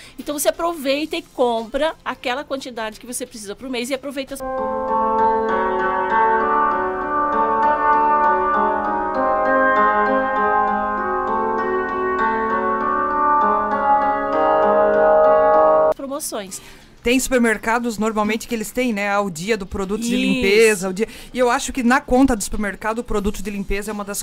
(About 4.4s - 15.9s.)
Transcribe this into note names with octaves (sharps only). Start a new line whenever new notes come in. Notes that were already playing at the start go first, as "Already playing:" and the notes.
Already playing: C4
A3
A3
A3
F#3
F#3
A3
D4
F#3
D4
A3
D4
D4
F#3
G#3
D#4
C4
C4
G#3
C4
G#3
G#3
F#4
A3
F#4
F#4
A3
F#3
D4
D4
G#3
C#4
C#4
D#3
G#3
D#3
C#4
D#3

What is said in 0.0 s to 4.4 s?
Então você aproveita e compra aquela quantidade que você precisa por mês e aproveita as